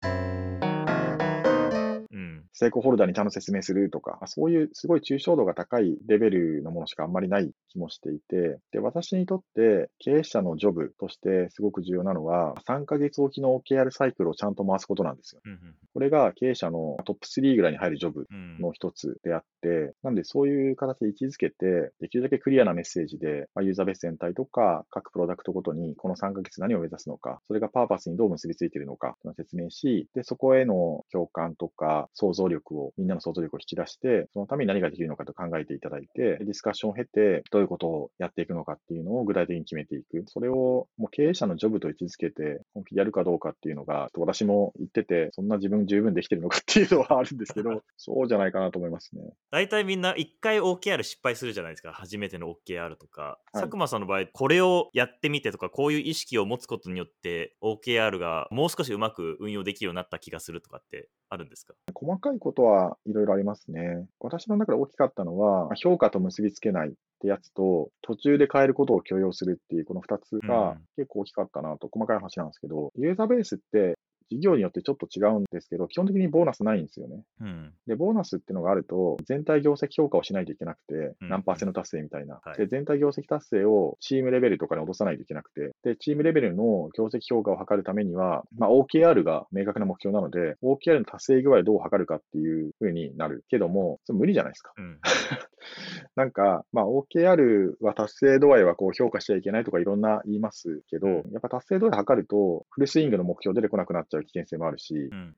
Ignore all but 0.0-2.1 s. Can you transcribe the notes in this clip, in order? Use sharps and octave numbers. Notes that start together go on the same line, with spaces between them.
F#2 C4 E4 A5
D#3 F#3
D#2 G#2 C3 F3
D#3 E3 F#3
D#2 B2 D#4 C5 F#5
A3 D5 D#5